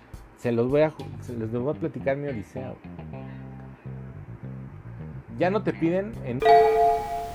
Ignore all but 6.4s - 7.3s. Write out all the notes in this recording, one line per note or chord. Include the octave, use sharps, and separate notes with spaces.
A4 F5 G#5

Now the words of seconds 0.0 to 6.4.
Se los voy a, se les voy a platicar mi odisea, güey. Ya no te piden en